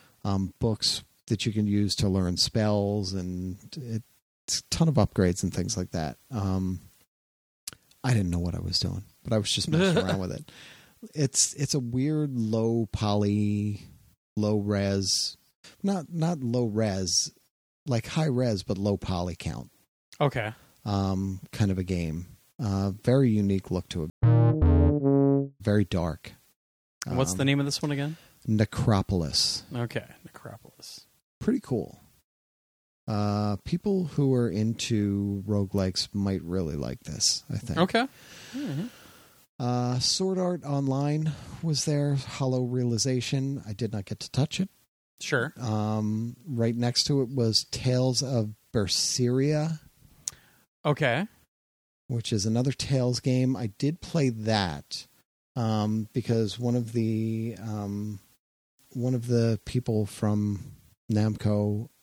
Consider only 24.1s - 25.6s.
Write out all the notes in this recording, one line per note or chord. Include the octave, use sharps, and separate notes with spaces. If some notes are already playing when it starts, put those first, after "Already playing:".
A#2 D#3
E2 D3
C#3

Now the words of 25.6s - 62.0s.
Very dark. And What's Um, the name of this one again? Necropolis? Okay. Necropolis. Pretty cool. Uh, people who are into roguelikes might really like this. I think. Okay. Mhm. Uh, Sword Art Online was there. Hollow Realization. I did not get to touch it. Sure. Um, right next to it was Tales of Berseria, Okay. which is another Tales game. I did play that um, because one of the um, one of the people from Namco,